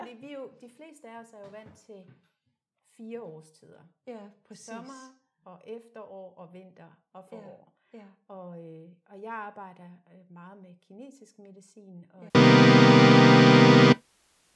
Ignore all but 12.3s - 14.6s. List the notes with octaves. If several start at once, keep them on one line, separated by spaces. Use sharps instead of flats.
C3 D#3 G3 A#3 B3